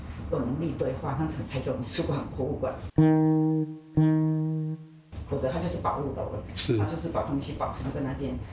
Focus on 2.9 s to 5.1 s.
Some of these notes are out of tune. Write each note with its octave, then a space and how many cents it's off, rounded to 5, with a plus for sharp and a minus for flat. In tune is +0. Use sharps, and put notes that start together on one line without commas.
D#3 +15
D#3 +15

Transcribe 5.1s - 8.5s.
否则它就是宝物楼了。是，它就是把东西保存在那边，